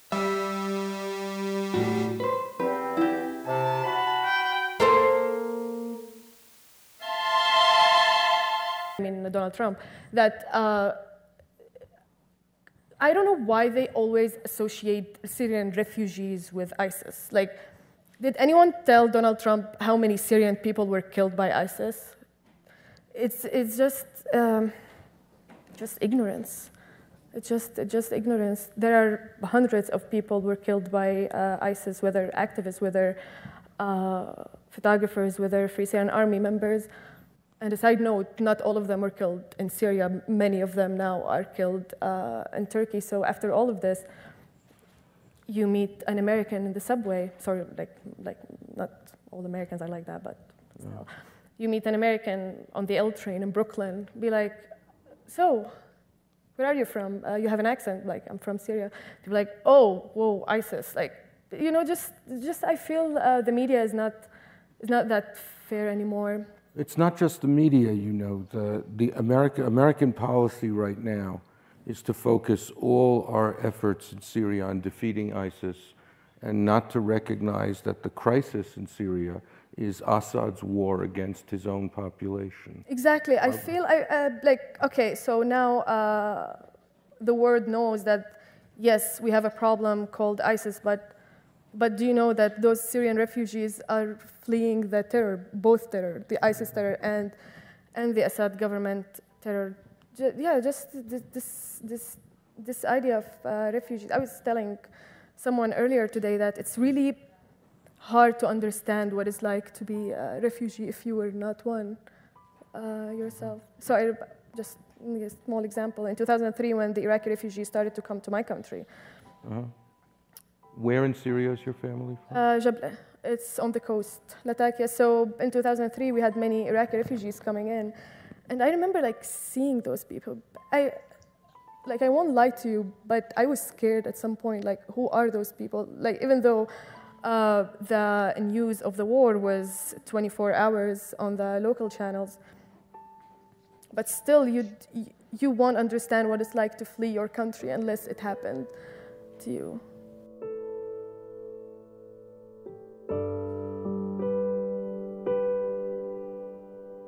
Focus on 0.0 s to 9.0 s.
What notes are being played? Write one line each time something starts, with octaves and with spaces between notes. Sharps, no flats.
G3 E5
A2 F#4
B4 C5
E2 C4 G4 B4
E4 G4
C3 A5
F#4 B5
G5
A#3 A4 C5
E5 F5 A5 C6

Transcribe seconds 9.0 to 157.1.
mean Donald Trump, that uh, I don't know why they always associate Syrian refugees with ISIS. Like, did anyone tell Donald Trump how many Syrian people were killed by ISIS? It's, it's just, um, just ignorance. It's just, just ignorance. There are hundreds of people were killed by uh, ISIS, whether activists, whether uh, photographers, whether Free Syrian Army members. And a side note, not all of them were killed in Syria. Many of them now are killed uh, in Turkey. So after all of this, you meet an American in the subway. Sorry, like, like not all Americans are like that, but still. You meet an American on the L train in Brooklyn, be like, so, where are you from? Uh, you have an accent, like, I'm from Syria. They're like, oh, whoa, ISIS. Like, you know, just, just I feel uh, the media is not, is not that fair anymore. It's not just the media, you know. The, the America, American policy right now is to focus all our efforts in Syria on defeating ISIS and not to recognize that the crisis in Syria is Assad's war against his own population. Exactly. I feel I, uh, like, okay, so now uh, the world knows that, yes, we have a problem called ISIS, but, but do you know that those Syrian refugees are fleeing the terror, both terror, the ISIS terror and, and the Assad government terror? Yeah, just this, this, this idea of uh, refugees. I was telling someone earlier today that it's really hard to understand what it's like to be a refugee if you were not one uh, yourself. So I just a small example. In 2003, when the Iraqi refugees started to come to my country. Uh-huh. Where in Syria is your family from? Uh, Jableh. It's on the coast, Latakia. So in 2003, we had many Iraqi refugees coming in. And I remember like seeing those people. I like I won't lie to you, but I was scared at some point. Like, who are those people? Like, even though uh, the news of the war was 24 hours on the local channels, but still, you you won't understand what it's like to flee your country unless it happened to you.